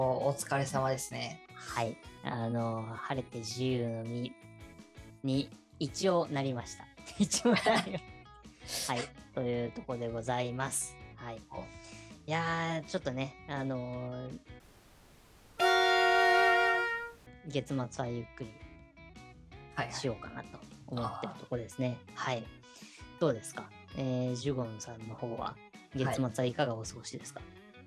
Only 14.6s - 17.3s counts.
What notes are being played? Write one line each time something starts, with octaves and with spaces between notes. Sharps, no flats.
F#4 A#4 F5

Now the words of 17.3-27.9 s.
月末はゆっくりはい、はいし。ようかなと思ってるところですね。はい。どうですか？えー、ジュゴンさんの方は、月末はいかがお過ごしですか、